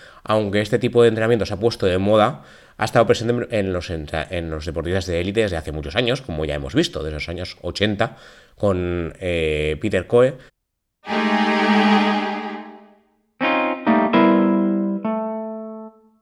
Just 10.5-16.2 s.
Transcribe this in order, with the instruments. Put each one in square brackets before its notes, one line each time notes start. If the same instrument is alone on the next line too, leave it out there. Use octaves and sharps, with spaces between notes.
[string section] G#3 A3 D#4 G4 G#4
[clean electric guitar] C4 C#4 D#4 F4
G3 A3 A#3 D#4
G3 B3 E4 A#4 C5 E5
A3